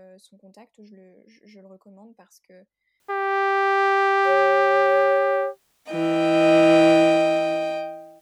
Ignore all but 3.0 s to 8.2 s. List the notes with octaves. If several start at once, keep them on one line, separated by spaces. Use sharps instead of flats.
G4
C#5
E3 D#5 G5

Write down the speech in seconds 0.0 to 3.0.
son contact, je le, je le recommande parce que